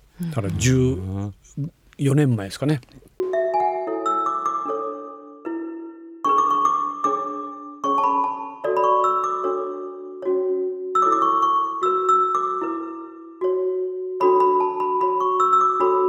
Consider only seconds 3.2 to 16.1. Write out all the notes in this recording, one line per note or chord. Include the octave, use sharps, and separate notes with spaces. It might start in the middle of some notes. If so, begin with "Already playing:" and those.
Already playing: F#4
E5
G#5
F#5
E4 A4 C#5
E6
D6
D6
D4 A4 C#5
E4 B4
D4 G#4 B4 C#6
D6
C#6
D6
D4 G#4 C#5 D6
C#4 G#4 C#5 C#6
A5
B5
A5
F#4 A4 C#5 D5
B5
C#6
E6
D6
D4 F#4 A4 C#5
C#4 F#4 C#5
E6
E4 A4 C#5 D6
D6
C#6
C#6
F#4 B4 E6
E6
D6
E4 B4
F#4 C#5
D4 F#4 A4 C#5 B5
B5
A5
B5
F#4 C#5 B5
C#6
E6
E6
D6
D4 F#4 A4 C#5 B5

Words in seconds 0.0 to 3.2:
だから14 年前ですかね。